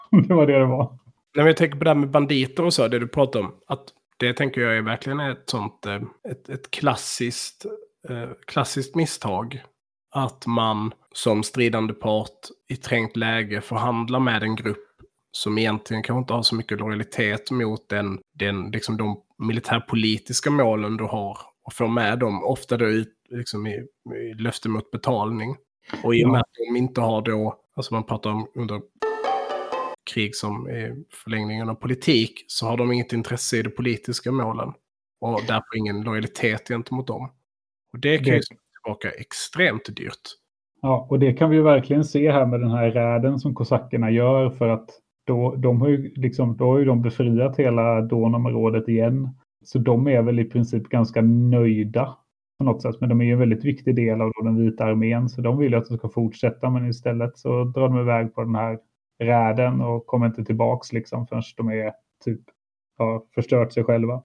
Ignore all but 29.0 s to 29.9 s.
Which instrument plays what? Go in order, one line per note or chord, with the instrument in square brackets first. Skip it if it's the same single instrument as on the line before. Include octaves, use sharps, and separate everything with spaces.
[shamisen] A4
C#5 D#5 G5
F#3 D5
F3 C5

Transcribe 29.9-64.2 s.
krig som är förlängningen av politik, så har de inget intresse i de politiska målen och därför ingen lojalitet gentemot dem. Och det kan det... ju tillbaka extremt dyrt. Ja, och det kan vi ju verkligen se här med den här räden som kosackerna gör för att då, de har ju liksom, då har ju de befriat hela Donområdet igen. Så de är väl i princip ganska nöjda på något sätt. Men de är ju en väldigt viktig del av den vita armén. Så de vill ju att de ska fortsätta. Men istället så drar de iväg på den här räden och kommer inte tillbaks liksom förrän de är typ har förstört sig själva.